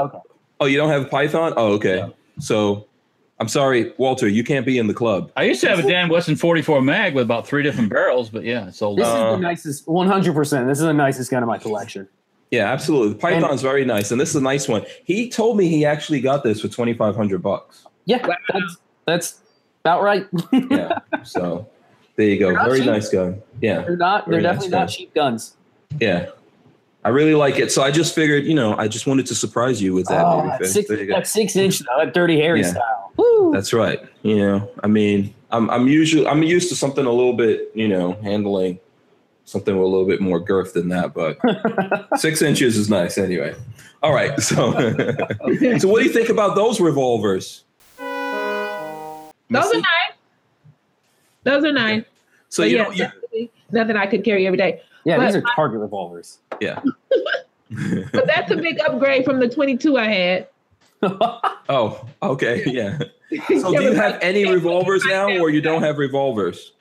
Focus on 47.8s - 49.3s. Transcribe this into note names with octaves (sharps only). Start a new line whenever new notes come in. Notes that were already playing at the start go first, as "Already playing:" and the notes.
C#4 B4
G#3
D#3